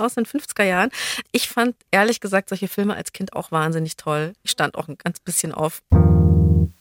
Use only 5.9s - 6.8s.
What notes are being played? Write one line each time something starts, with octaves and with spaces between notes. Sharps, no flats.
E2 G2 D#3 F3